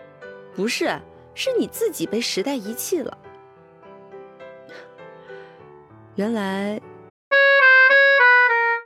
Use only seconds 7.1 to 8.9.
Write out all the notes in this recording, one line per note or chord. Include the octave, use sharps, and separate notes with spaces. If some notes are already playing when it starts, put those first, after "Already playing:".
C#5
C5
C#5
B4
A#4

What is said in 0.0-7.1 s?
不是，是你自己被时代遗弃了。原来